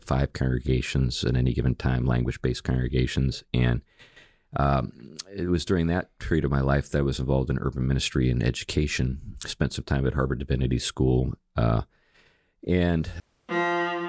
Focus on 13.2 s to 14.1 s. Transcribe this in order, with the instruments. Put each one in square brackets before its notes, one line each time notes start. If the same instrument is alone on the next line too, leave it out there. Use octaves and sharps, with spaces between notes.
[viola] F3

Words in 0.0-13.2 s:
five congregations at any given time, language based congregations. And um, it was during that period of my life that I was involved in urban ministry and education. Spent some time at Harvard Divinity School uh, and